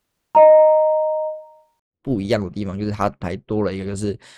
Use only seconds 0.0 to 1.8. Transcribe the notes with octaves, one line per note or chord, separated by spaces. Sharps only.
D#5 A#5